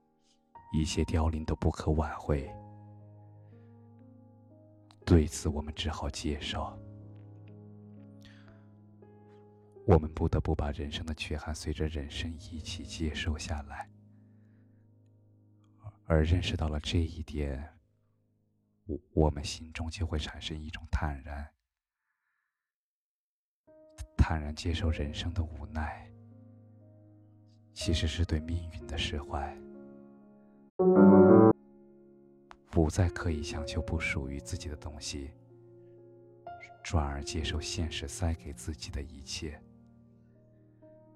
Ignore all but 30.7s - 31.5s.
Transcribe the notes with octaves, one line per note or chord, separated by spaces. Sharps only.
F#3
G2
F#3
A2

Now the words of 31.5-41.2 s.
不再刻意强求不属于自己的东西，转而接受现实塞给自己的一切。